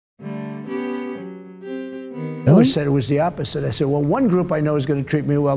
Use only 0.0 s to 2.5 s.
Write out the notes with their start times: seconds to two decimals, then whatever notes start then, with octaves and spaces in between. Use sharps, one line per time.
0.20 D3 G3 A3
0.67 B3 C#4 G4
1.19 F#3
1.63 C4 G4
2.12 D#3 B3